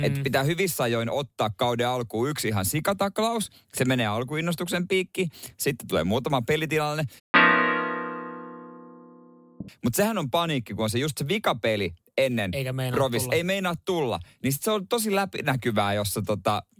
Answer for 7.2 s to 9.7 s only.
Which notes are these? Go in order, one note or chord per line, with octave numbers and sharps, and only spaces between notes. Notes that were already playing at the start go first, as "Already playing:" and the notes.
F3 B3 C#4 D#4 A#4 E5